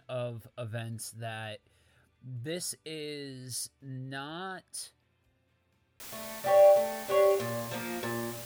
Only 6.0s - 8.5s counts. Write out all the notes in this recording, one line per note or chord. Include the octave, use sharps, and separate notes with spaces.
A3
D4 G4 C#5
A3
D4 G4 C#5
A#2
F3 A#3
A#2